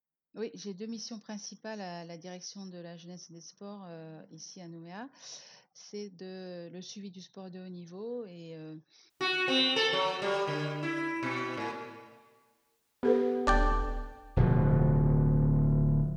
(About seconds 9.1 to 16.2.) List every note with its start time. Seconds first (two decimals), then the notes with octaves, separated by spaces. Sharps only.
9.21 F#4
9.48 C4
9.76 A4
9.93 F#3
10.22 G3
10.47 D3
10.83 E4
11.23 B2
11.57 A2
13.03 B3 G4 A4 B4
13.47 D#1 D4 D5 G5
14.36 D1 B2 F3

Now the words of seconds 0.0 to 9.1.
Oui, j'ai 2 missions principales à la direction de la jeunesse et des sports, heu, ici à Nouméa. C'est de le suivi du sport de haut niveau et heu,